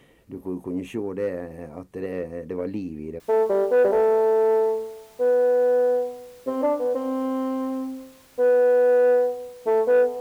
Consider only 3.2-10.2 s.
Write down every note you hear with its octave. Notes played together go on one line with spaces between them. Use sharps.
A3
G3
B3
G3
A3
B3
C4
D4
B3
C4
B3
A3
B3